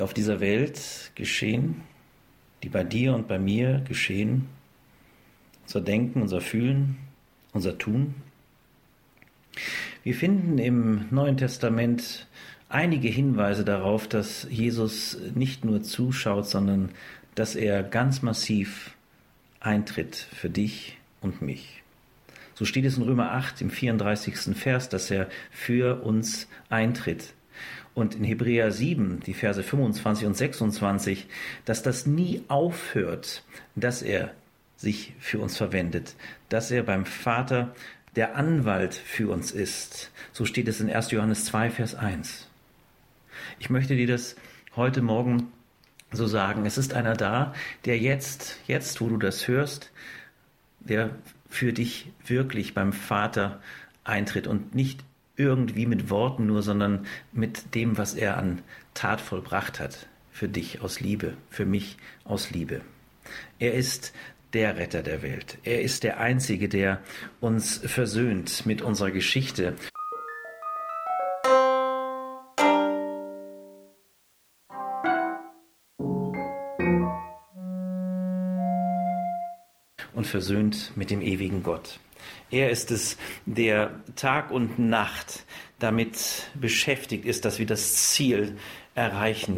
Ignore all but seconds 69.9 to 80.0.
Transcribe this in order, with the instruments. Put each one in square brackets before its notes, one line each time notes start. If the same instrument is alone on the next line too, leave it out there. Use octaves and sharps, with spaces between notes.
[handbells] D#6
A#4
A6
E5
D#6
E5
E6
F#5
C#5
[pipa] C4
G3 D4 A#4
[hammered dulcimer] G3 C4 G4
[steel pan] E4 F#5
[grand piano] B1 C#3
C#4 G#5 C7
D#2 F3 B4 A#6 C#7 D#7
D#5 A5 C#6
[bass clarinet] F#3
[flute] F5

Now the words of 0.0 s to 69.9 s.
auf dieser Welt geschehen, die bei dir und bei mir geschehen? Unser Denken, unser Fühlen, unser Tun? Wir finden im Neuen Testament einige Hinweise darauf, dass Jesus nicht nur zuschaut, sondern dass er ganz massiv eintritt für dich und mich. So steht es in Römer 8 im 34. Vers, dass er für uns eintritt. Und in Hebräer 7, die Verse 25 und 26, dass das nie aufhört, dass er sich für uns verwendet, dass er beim Vater der Anwalt für uns ist. So steht es in 1. Johannes 2, Vers 1. Ich möchte dir das heute Morgen so sagen. Es ist einer da, der jetzt, jetzt, wo du das hörst, der für dich wirklich beim Vater eintritt und nicht irgendwie mit Worten nur, sondern mit dem, was er an Tat vollbracht hat. Für dich aus Liebe, für mich aus Liebe. Er ist der Retter der Welt. Er ist der Einzige, der uns versöhnt mit unserer Geschichte